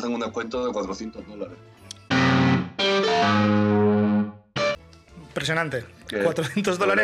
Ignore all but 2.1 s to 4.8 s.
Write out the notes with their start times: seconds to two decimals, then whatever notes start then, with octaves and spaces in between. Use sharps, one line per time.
2.11 F#2 C3
2.79 G3
3.03 A4 F5
3.22 G#2
4.56 C#2 D5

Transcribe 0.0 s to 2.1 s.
hacen un descuento de 400 dólares.